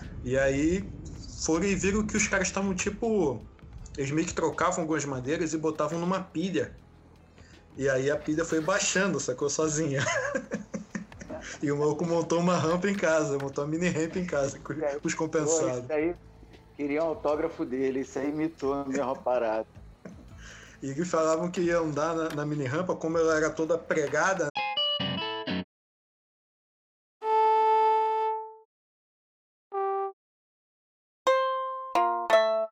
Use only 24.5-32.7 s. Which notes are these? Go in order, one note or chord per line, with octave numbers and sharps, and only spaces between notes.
C5 G#5
D5
C#2 F#2 C3 B3 C4 D5
E4 A4
F#2 F#3 A3 B3 C#4 D#4
A4
G4
C5
A#3 F4
A3 E5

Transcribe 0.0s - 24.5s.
E aí foram e viram que os caras estavam tipo. Eles meio que trocavam algumas madeiras e botavam numa pilha e aí a pilha foi baixando, sacou sozinha. e o maluco montou uma rampa em casa, montou uma mini rampa em casa com os compensados. Pô, isso aí queria um autógrafo dele, isso aí imitou a minha parada. E falavam que ia andar na, na, mini rampa, como ela era toda pregada,